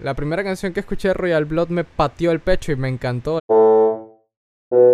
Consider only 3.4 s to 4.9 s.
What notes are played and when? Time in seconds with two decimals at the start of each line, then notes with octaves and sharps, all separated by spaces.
3.49 A2
4.72 B2